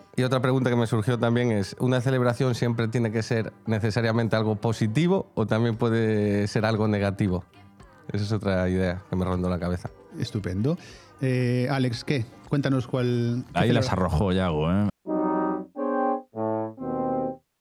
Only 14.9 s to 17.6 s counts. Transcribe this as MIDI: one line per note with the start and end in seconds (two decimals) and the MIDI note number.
15.07 15.60 41
15.07 15.60 54
15.07 15.60 55
15.07 15.60 63
15.76 16.13 59
15.76 16.13 62
15.76 16.13 68
15.76 16.13 72
15.76 16.13 73
15.76 16.13 79
16.35 16.66 45
16.79 17.28 39
16.79 17.28 47
16.79 17.28 60